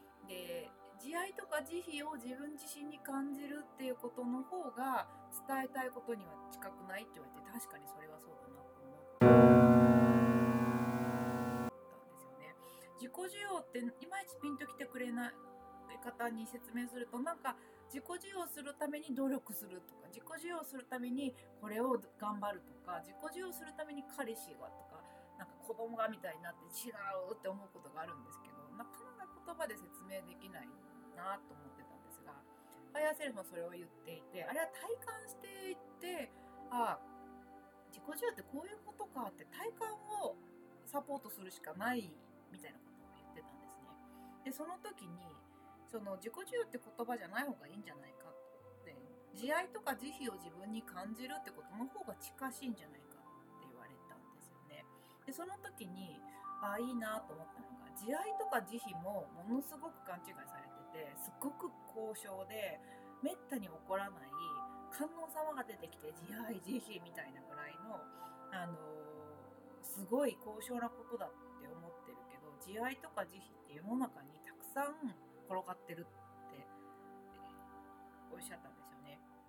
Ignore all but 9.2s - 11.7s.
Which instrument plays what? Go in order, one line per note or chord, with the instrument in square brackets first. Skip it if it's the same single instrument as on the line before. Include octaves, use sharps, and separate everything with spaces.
[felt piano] F#1 B2